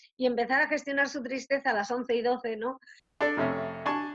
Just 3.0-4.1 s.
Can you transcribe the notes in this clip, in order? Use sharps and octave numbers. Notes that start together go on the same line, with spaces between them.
D4 A4 D5
F2 C3 A3 C#4
D4 G#5 A5 C#6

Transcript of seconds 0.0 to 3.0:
y empezar a gestionar su tristeza a las 11 y 12, ¿no?